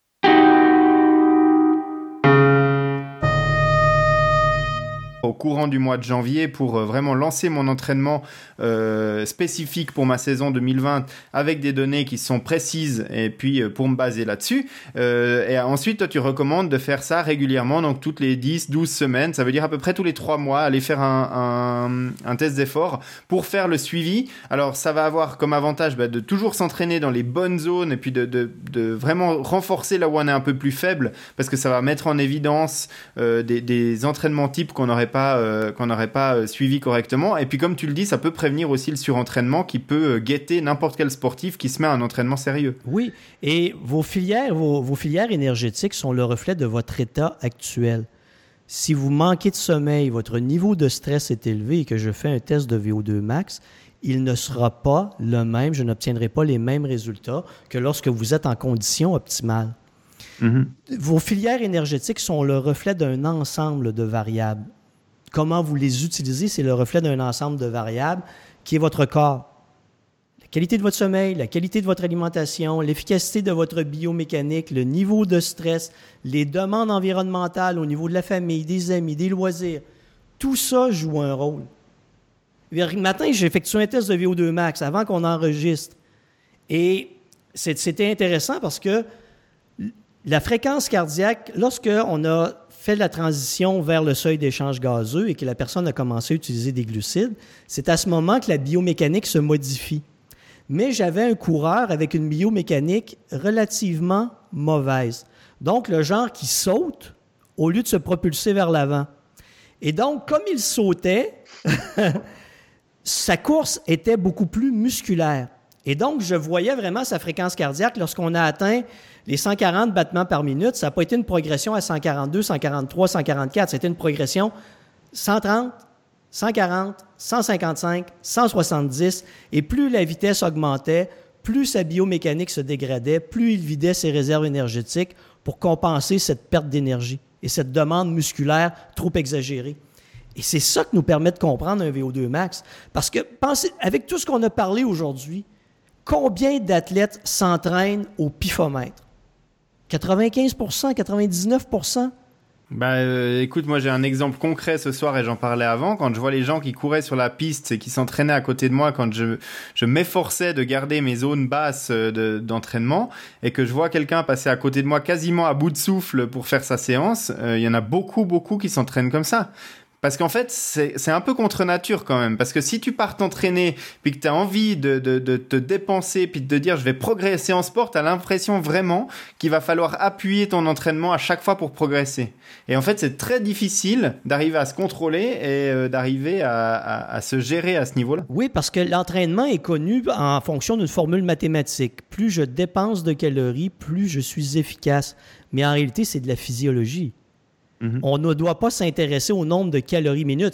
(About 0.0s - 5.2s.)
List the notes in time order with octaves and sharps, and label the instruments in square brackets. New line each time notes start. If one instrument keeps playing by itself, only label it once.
[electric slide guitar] D#4 F#4 G4
[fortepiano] C#3
[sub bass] F#1 [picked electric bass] A2 D3 [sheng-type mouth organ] D#5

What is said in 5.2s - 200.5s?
au courant du mois de janvier pour euh, vraiment lancer mon entraînement euh, spécifique pour ma saison 2020 avec des données qui sont précises et puis pour me baser là-dessus. et ensuite, toi, tu recommandes de faire ça régulièrement, donc toutes les 10, 12 semaines, veut dire à peu près tous les 3 mois, aller faire un, test d'effort pour faire le suivi Alors ça va avoir comme avantage bah, de toujours s'entraîner dans les bonnes zones et puis de, vraiment renforcer là où on est un peu plus faible parce que ça va mettre en évidence euh, des, entraînements types qu'on n'aurait pas euh, qu'on pas euh, suivi correctement. Et puis comme tu le dis, ça peut prévenir aussi le surentraînement qui peut guetter n'importe quel sportif qui se met à un entraînement sérieux. Oui, et vos filières, vos filières énergétiques sont le reflet de votre état actuel. Si vous manquez de sommeil, votre niveau de stress est élevé et que je fais un test de VO2 max, il ne sera pas le même, je n'obtiendrai pas les mêmes résultats que lorsque vous êtes en condition optimale. Mm-hmm. Vos filières énergétiques sont le reflet d'un ensemble de variables. Comment vous les utilisez, c'est le reflet d'un ensemble de variables qui est votre corps qualité de votre sommeil, la qualité de votre alimentation, l'efficacité de votre biomécanique, le niveau de stress, les demandes environnementales au niveau de la famille, des amis, des loisirs, tout ça joue un rôle. Le matin, j'ai effectué un test de VO2 max avant qu'on enregistre. Et c'était intéressant parce que la fréquence cardiaque, lorsqu'on a fait la transition vers le seuil d'échange gazeux et que la personne a commencé à utiliser des glucides, c'est à ce moment que la biomécanique se modifie mais j'avais un coureur avec une biomécanique relativement mauvaise. Donc, le genre qui saute au lieu de se propulser vers l'avant. Et donc, comme il sautait, sa course était beaucoup plus musculaire. Et donc, je voyais vraiment sa fréquence cardiaque lorsqu'on a atteint les 140 battements par minute. Ça n'a pas été une progression à 142, 143, 144. C'était une progression 130, 140, 155, 170, et plus la vitesse augmentait, plus sa biomécanique se dégradait, plus il vidait ses réserves énergétiques pour compenser cette perte d'énergie et cette demande musculaire trop exagérée. Et c'est ça qui nous permet de comprendre un VO2 max. Parce que, pensez, avec tout ce qu'on a parlé aujourd'hui, combien d'athlètes s'entraînent au pifomètre? 95% 99 bah euh, écoute, moi j'ai un exemple concret ce soir et j'en parlais avant. Quand je vois les gens qui couraient sur la piste et qui s'entraînaient à côté de moi, quand je, je m'efforçais de garder mes zones basses euh, d'entraînement et que je vois quelqu'un passer à côté de moi quasiment à bout de souffle pour faire sa séance, euh, il y en a beaucoup, beaucoup qui s'entraînent comme ça. Parce qu'en fait, c'est un peu contre nature quand même. Parce que si tu pars t'entraîner, puis que tu as envie de, de, de, te dépenser, puis de te dire je vais progresser en sport, tu l'impression vraiment qu'il va falloir appuyer ton entraînement à chaque fois pour progresser. Et en fait, c'est très difficile d'arriver à se contrôler et euh, d'arriver à, à, à, se gérer à ce niveau-là. Oui, parce que l'entraînement est connu en fonction d'une formule mathématique. Plus je dépense de calories, plus je suis efficace. Mais en réalité, c'est de la physiologie. Mhm. On ne doit pas s'intéresser au nombre de calories minutes.